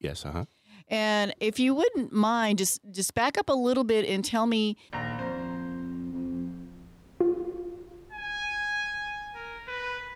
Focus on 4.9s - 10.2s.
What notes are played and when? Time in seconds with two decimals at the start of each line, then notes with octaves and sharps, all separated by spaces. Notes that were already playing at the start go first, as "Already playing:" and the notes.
4.93 A#1 D#2 A#5
5.19 F2 C5
6.12 F2
7.20 F4
8.12 G#5
9.35 A#4
9.68 B4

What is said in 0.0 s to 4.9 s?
Yes, uh huh. And if you wouldn't mind, just just back up a little bit and tell me